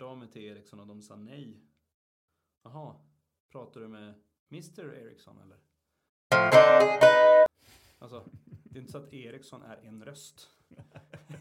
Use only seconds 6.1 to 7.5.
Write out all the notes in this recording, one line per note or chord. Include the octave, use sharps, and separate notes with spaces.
A2 F3
D3 C4 D4 D#4
G#4
D#4 B4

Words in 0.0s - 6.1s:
av mig till Ericsson och de sa nej. Jaha, pratar du med Mr Ericsson eller?